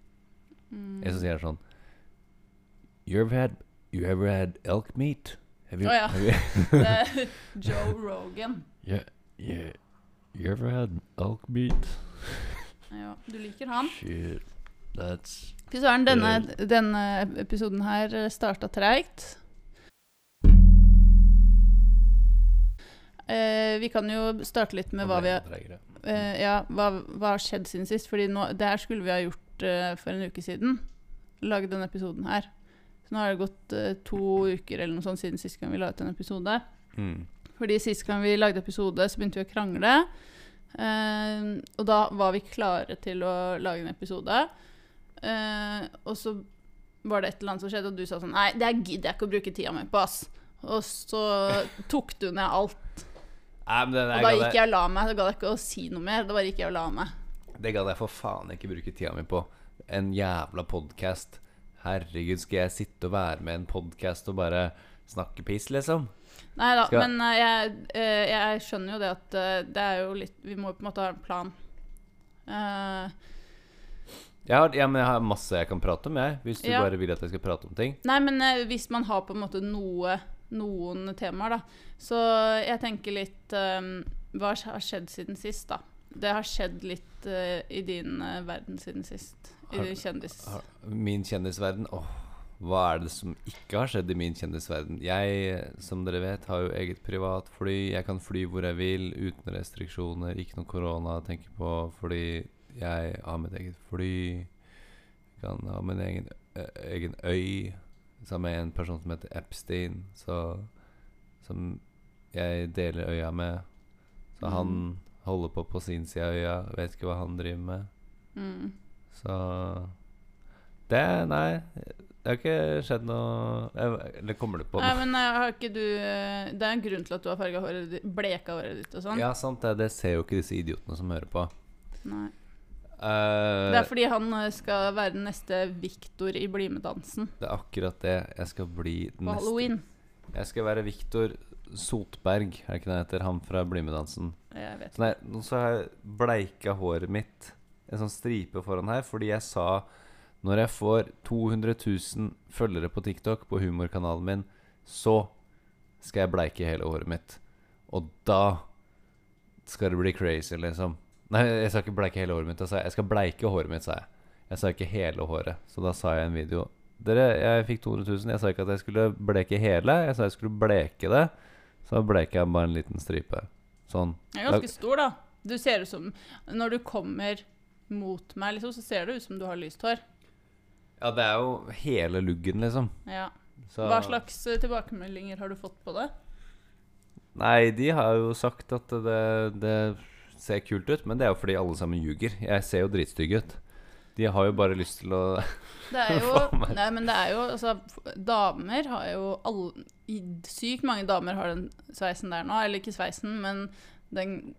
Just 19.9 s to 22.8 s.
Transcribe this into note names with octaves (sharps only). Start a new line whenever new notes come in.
E1 F#3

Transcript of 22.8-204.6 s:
Eh, vi kan jo starte litt med hva vi har eh, Ja, hva, hva har skjedd siden sist? Fordi nå, det her skulle vi ha gjort eh, for en uke siden. Lagd denne episoden her. Så nå har det gått eh, to uker eller noe sånt siden sist gang vi la ut en episode. mm. Fordi sist gang vi lagde episode, så begynte vi å krangle. Eh, og da var vi klare til å lage en episode. Eh, og så var det et eller annet som skjedde, og du sa sånn Nei, det gidder jeg ikke å bruke tida mi på, ass. Og så tok du ned alt. Nei, men den, Og da gikk jeg og la meg. Da gadd jeg ikke å si noe mer. Da bare gikk jeg og la meg. Det gadd jeg for faen ikke bruke tida mi på. En jævla podkast. Herregud, skal jeg sitte og være med i en podkast og bare snakke piss, liksom? Nei da, Skal- men eh, jeg, eh, jeg skjønner jo det at eh, det er jo litt Vi må på en måte ha en plan. Uh, Jeg har, ja, men jeg har masse jeg kan prate om, jeg. Hvis du Ja. bare vil at jeg skal prate om ting. Nei, men hvis man har på en måte noe noen temaer, da. Så jeg tenker litt um, Hva har skjedd siden sist, da? Det har skjedd litt uh, i din uh, verden siden sist. I Har- kjendis... Har- Min kjendisverden Åh, hva er det som ikke har skjedd i min kjendisverden? Jeg, som dere vet, har jo eget privatfly. Jeg kan fly hvor jeg vil uten restriksjoner. Ikke noe korona å tenke på fordi jeg har mitt eget fly. Jeg kan ha min egen, egen øy sammen med en person som heter Epstein, så, som jeg deler øya med. Så han holder på på sin side av øya, vet ikke hva han driver med. Mm. Så Det Nei, det har ikke skjedd noe Eller kommer det på Nei, men eh, har ikke du eh, Det er en grunn til at du har farga håret ditt, bleka håret ditt og sånn. Ja, sant det. Det ser jo ikke disse idiotene som hører på. Nei. Eh, Det er fordi han eh, skal være den neste Victor i BlimE-dansen. det er akkurat det. Jeg skal bli den neste halloween. Jeg skal være Viktor Sotberg, er det ikke det han heter? Han fra BlimE-dansen. Så nei, nå så har jeg bleika håret mitt en sånn stripe foran her, fordi jeg sa når jeg får 200 000 følgere på TikTok, på humorkanalen min, så skal jeg bleike hele håret mitt. Og da skal det bli crazy, liksom. Nei, jeg sa ikke bleike hele håret mitt. Jeg sa jeg skal bleike håret mitt, sa jeg. Jeg sa ikke hele håret. Så da sa jeg i en video Dere, jeg fikk 200 000. Jeg sa ikke at jeg skulle bleke hele. Jeg sa jeg skulle bleke det. Så bleker jeg bare en liten stripe. Sånn. Den er ganske stor, da. Du ser ut som Når du kommer mot meg, liksom, så ser det ut som du har lyst hår. Ja, det er jo hele luggen, liksom. Ja. Så, Hva slags eh, tilbakemeldinger har du fått på det? Nei, de har jo sagt at det, det ser kult ut, men det er jo fordi alle sammen ljuger. Jeg ser jo dritstygg ut. De har jo bare lyst til å Det er jo. Nei, men det er jo Altså, damer har jo alle Sykt mange damer har den sveisen der nå. Eller ikke sveisen, men den